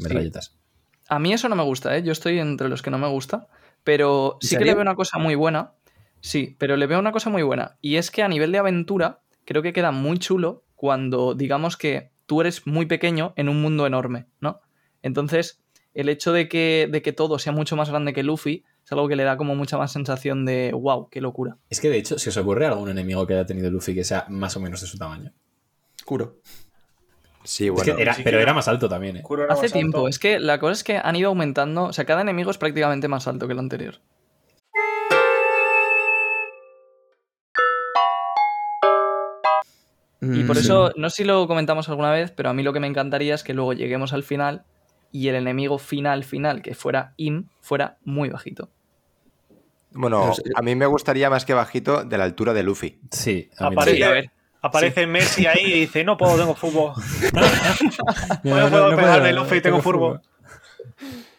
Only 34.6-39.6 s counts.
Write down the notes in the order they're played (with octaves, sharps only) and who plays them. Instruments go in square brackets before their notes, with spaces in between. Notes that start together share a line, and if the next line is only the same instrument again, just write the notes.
[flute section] G#4 A4 A5 [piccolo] C7
[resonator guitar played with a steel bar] G4 A#4 C5 [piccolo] E7
[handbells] B4 E6 F#6 A6
F5 G5 B5 C#6
G#5
G4 D5 D#5 G#5 D6 E6
D#5 G5 B5 C#6 D#6